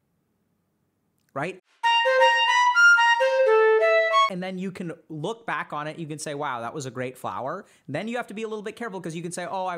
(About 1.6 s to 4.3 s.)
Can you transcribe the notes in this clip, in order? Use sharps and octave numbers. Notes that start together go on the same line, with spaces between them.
A#5
C5
A#5
B5
F6
A#5
C5
A4
E5
C#6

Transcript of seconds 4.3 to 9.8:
And then you can look back on it. You can say, wow, that was a great flower. Then you have to be a little bit careful because you can say, oh, I